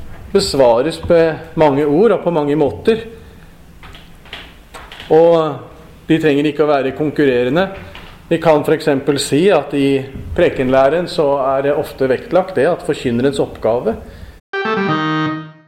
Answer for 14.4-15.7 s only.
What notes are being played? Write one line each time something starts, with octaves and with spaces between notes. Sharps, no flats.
G4
A3
G3
D#3